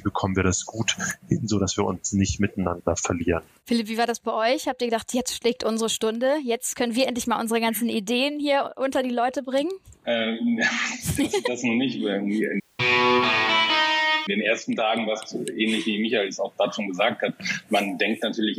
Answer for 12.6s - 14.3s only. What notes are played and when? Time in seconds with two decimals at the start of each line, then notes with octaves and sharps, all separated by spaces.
12.80 B2
13.23 A2
13.49 E4
13.70 D#4